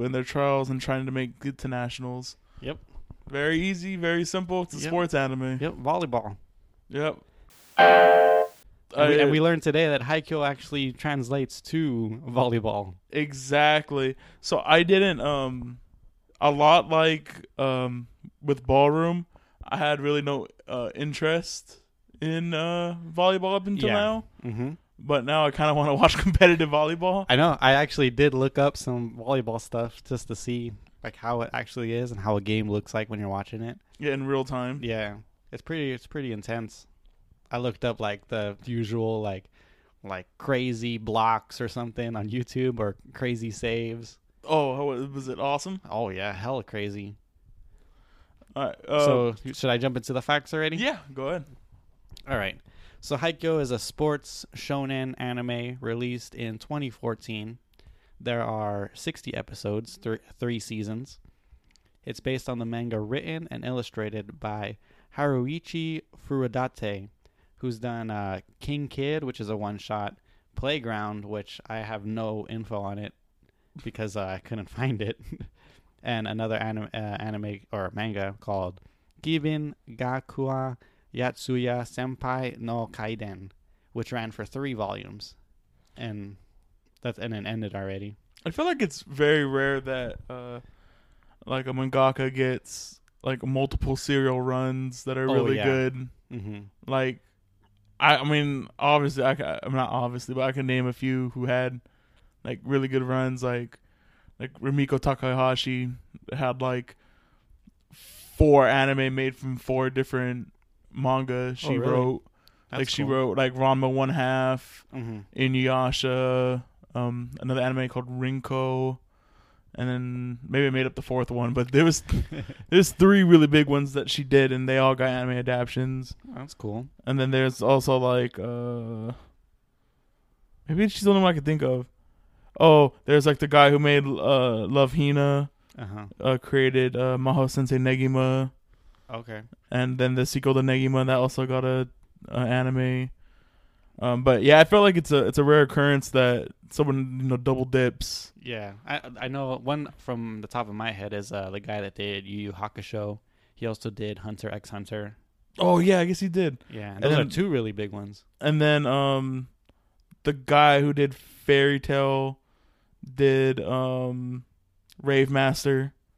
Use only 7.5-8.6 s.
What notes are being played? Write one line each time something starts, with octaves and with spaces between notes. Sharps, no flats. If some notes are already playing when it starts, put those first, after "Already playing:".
A4 C5 D#5 F5 G5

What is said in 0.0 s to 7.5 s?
in their trials and trying to make it to nationals. Yep. Very easy, very simple. It's a Yep. sports anime. Yep. Volleyball. Yep.